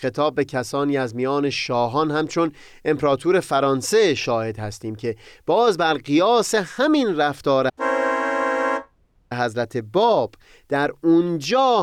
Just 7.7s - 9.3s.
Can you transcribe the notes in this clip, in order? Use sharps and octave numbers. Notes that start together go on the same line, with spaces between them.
C4 C#4 E4 A#4 C5 C#5